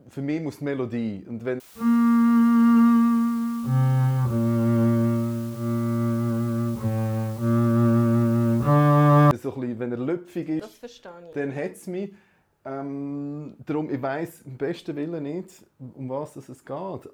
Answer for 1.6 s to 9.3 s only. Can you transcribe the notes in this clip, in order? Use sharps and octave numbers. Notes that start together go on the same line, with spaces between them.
A#3
C3
A#2
A#2
A2
A#2
D3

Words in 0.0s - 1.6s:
Für mich muss die Melodie. Und wenn